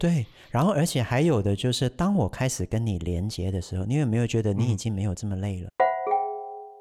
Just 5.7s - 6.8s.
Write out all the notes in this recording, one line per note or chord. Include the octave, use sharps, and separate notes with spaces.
C5 E5 F#5 B5
G#4 G5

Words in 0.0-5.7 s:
对，然后而且还有的就是，当我开始跟你连接的时候，你有没有觉得你已经没有这么累了？